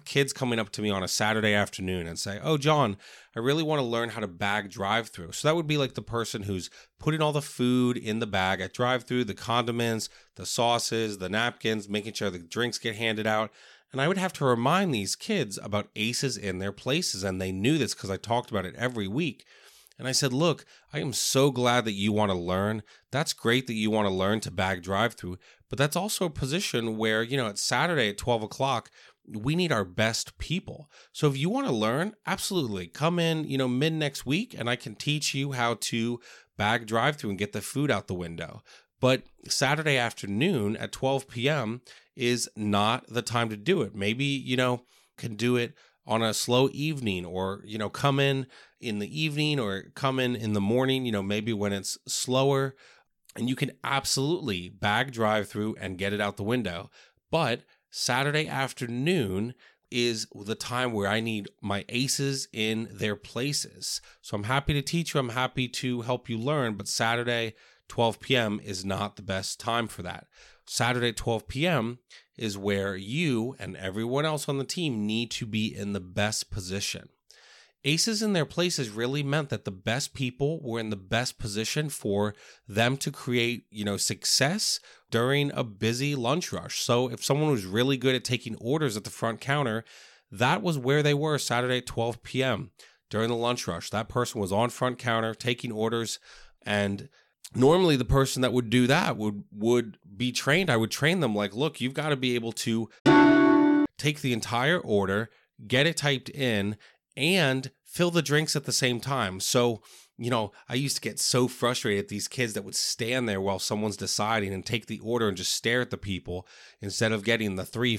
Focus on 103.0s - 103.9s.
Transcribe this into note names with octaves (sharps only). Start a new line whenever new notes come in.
D4 E4 F#4